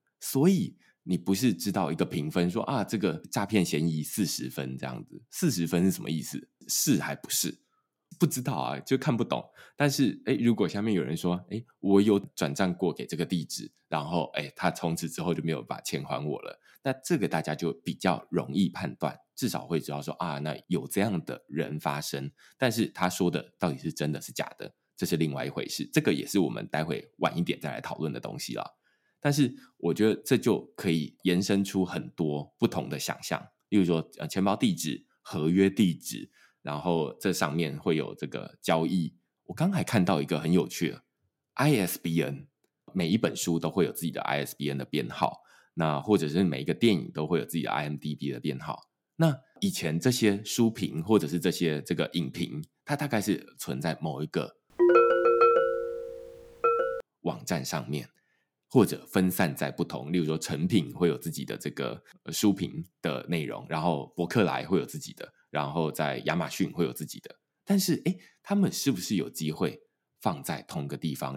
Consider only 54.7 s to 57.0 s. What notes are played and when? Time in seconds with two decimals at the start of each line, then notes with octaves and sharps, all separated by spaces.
54.79 F4
54.89 C5
54.95 A#4
55.10 C5
55.25 A#4
55.41 A#4
55.56 C5
56.64 A#4
56.79 C5